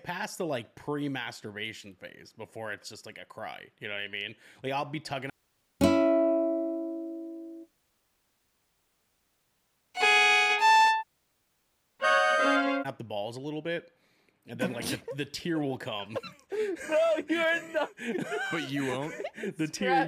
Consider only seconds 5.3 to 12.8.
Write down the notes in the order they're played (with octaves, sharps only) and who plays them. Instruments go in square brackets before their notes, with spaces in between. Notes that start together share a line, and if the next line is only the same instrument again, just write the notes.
[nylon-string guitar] C#4 E4
[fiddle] G#4 F#5
A5
[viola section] C#5 F#5 [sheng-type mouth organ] D#5 G6
[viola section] C#4 C5 F5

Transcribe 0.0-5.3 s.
past the like pre-masturbation phase before it's just like a cry. You know what I mean? Like I'll be tugging